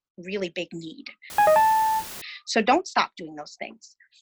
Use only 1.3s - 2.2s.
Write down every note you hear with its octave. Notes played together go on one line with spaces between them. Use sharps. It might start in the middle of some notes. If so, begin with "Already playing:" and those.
G#5
D#5
A5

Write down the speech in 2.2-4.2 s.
So don't stop doing those things.